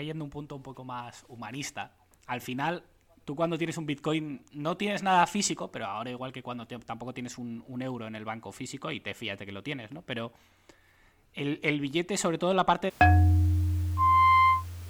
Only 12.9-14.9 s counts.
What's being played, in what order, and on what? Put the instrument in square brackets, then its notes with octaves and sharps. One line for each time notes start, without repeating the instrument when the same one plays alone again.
[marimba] F2
[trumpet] C6